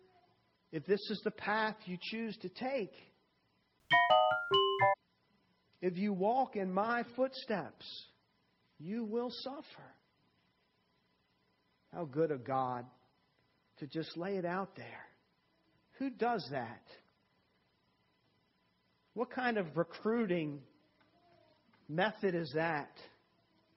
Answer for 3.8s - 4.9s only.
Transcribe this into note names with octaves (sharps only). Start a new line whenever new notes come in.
F5 B5 A#6 C#7 G7
D#5 F#5 A5 D#6 F#7
F6
G4 C6 F#7
D5 G5 B5 A6 C7